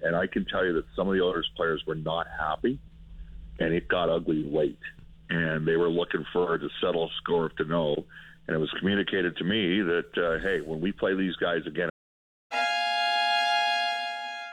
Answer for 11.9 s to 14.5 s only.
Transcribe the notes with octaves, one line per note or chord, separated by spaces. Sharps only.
F5 G#5